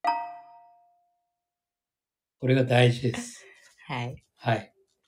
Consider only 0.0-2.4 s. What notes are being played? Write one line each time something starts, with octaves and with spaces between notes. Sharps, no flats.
F5 A#5